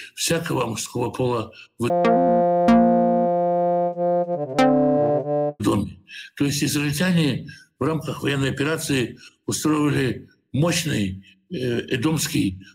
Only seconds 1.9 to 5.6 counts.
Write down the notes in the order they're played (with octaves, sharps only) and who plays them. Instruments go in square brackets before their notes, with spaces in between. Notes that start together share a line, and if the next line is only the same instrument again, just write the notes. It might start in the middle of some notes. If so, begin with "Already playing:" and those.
Already playing: [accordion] F3
[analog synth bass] A#3
C4
A#3
A#3
[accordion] F3
F3
D3
C3
D3
[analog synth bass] C4
[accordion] A#2
C3
D3